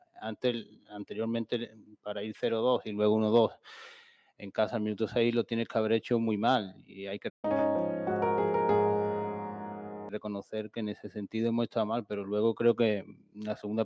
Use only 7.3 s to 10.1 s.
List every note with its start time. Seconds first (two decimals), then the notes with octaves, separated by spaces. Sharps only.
7.44 G#2 D#4
7.51 C#4
7.59 D#4
7.75 F3
8.07 G#2 F#4
8.22 A#4
8.38 F3 G#4
8.54 A#4
8.69 G#2 G#4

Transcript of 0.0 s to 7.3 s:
anteriormente para ir 0-2 y luego 1-2 en casa al minuto 6 lo tienes que haber hecho muy mal y hay que